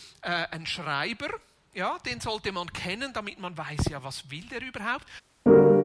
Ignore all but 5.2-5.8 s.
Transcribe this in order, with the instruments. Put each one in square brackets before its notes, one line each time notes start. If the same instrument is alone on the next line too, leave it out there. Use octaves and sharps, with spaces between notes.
[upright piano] D3 G3 A#3 F#4 A#4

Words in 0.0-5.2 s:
äh, einen Schreiber, ja, den sollte man kennen, damit man weiß, ja, was will der überhaupt.